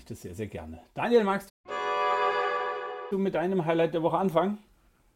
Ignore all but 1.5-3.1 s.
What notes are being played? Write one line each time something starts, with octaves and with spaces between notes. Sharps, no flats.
F#4 G#4 B4 D5